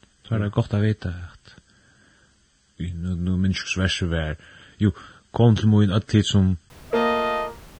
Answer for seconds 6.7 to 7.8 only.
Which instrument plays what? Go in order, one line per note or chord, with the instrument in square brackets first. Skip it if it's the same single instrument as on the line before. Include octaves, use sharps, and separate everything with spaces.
[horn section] A3 F4 D#5 [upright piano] A#3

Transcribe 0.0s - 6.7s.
Så er det godt å vite at nu, nu minnskus verser vær, jo, kom til moin at tid som